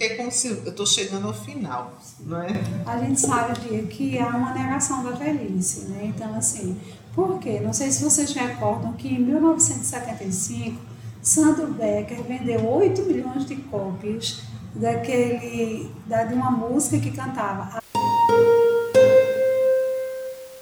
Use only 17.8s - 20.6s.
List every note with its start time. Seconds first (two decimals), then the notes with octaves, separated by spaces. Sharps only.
17.95 A#5
18.29 A#4
18.94 C5